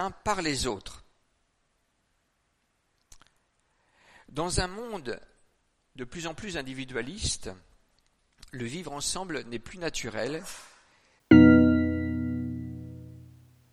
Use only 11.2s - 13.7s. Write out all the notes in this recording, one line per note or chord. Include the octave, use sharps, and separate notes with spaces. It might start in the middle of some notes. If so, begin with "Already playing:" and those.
F2 B2 B3 D#4 F6 B6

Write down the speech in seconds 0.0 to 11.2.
uns par les autres. Dans un monde de plus en plus individualiste, le vivre ensemble n'est plus naturel